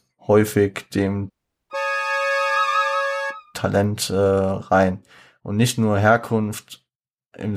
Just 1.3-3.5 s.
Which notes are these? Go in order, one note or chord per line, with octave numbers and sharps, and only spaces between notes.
C#5 A5 C#6 D#6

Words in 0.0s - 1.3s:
häufig dem